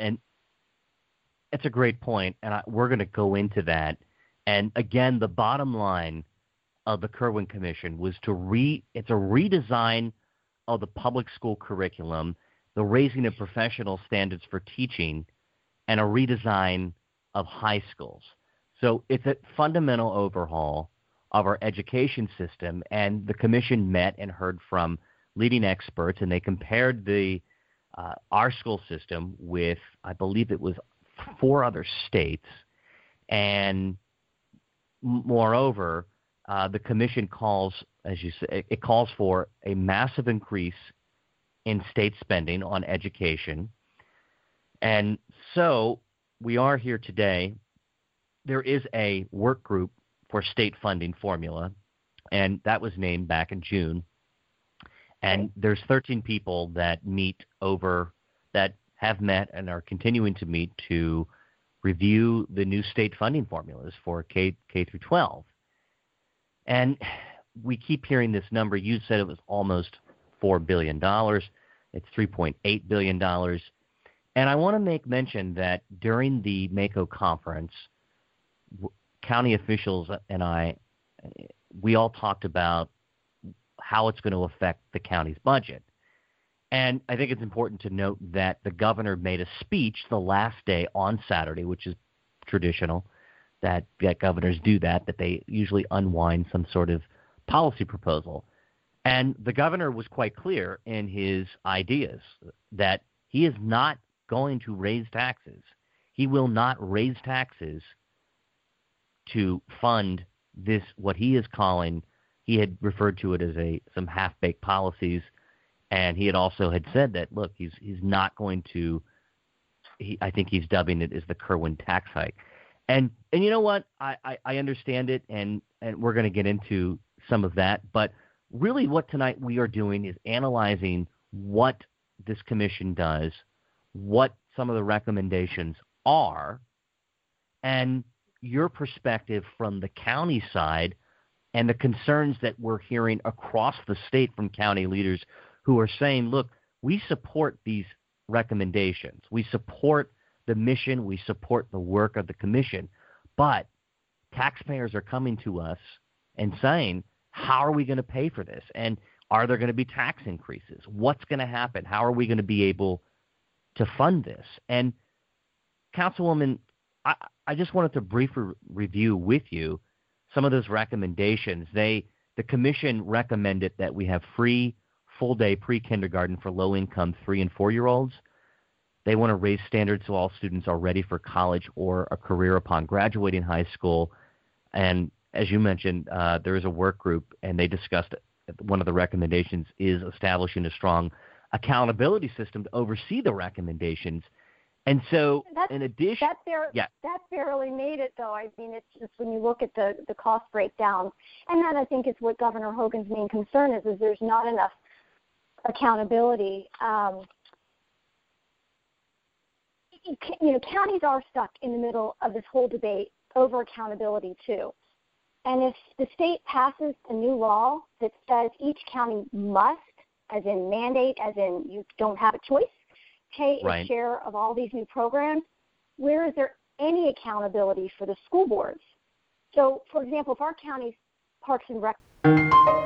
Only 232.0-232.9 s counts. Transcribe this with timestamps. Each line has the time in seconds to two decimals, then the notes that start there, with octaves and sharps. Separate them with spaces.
232.24 D#3
232.37 C7
232.51 C6
232.67 D#5